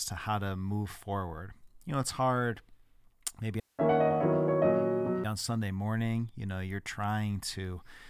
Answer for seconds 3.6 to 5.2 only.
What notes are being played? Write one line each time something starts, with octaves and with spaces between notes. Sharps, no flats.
D#3 A#3 C#4 E5
F#5
D#5
D#5
D#3 F#3 B3 E4 C#5
C#5
A#2 F#3 C#4 D#5
B2 F#3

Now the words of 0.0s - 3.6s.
to how to move forward. You know, it's hard maybe